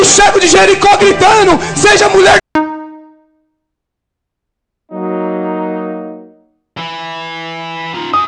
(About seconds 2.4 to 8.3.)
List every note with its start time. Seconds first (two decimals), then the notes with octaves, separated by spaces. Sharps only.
2.55 D#4
4.92 F#3 A#3 D#4
6.77 E3
7.94 D#4 F4
8.14 F#4 G#5 D#6